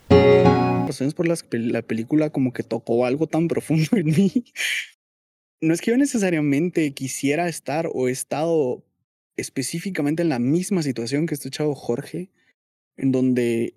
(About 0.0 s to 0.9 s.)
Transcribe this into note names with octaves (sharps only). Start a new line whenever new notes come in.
B2 F#3 C#4 G#4
B2 F#3 C#4 G#5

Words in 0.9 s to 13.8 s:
razones por las que la película como que tocó algo tan profundo en mí, no es que yo necesariamente quisiera estar o he estado específicamente en la misma situación que este chavo Jorge, en donde,